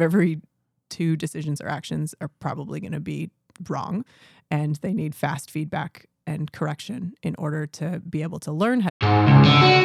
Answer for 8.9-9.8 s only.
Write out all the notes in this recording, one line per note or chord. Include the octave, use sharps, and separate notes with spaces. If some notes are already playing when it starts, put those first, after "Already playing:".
G#2
C#2
D3
F#4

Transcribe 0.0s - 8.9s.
every two decisions or actions are probably going to be wrong, and they need fast feedback and correction in order to be able to learn how